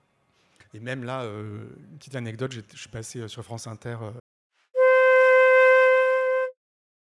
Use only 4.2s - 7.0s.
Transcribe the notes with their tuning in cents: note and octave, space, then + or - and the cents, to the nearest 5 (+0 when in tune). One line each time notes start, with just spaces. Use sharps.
C5 -20